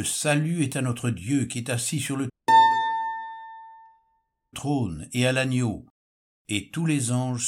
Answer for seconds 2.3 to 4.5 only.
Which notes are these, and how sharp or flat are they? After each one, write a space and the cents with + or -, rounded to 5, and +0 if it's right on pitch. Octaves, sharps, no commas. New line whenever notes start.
A5 +35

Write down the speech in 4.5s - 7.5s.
trône et à l'agneau. Et tous les anges